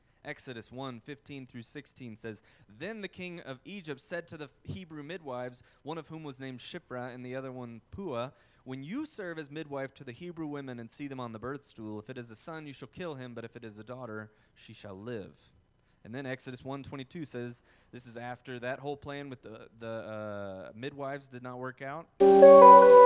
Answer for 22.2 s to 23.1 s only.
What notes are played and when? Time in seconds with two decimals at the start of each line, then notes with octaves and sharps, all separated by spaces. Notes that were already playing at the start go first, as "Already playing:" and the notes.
Already playing: G3 C#4 G4
22.42 C#5
22.62 B4
22.82 B4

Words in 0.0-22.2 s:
Exodus 1 15 through 16 says, Then the king of Egypt said to the Hebrew midwives, one of whom was named Shiphrah and the other one Puah, When you serve as midwife to the Hebrew women and see them on the birth stool, if it is a son, you shall kill him, but if it is a daughter, she shall live. And then Exodus 1:22 says this is after that whole plan with the the uh, midwives did not work out.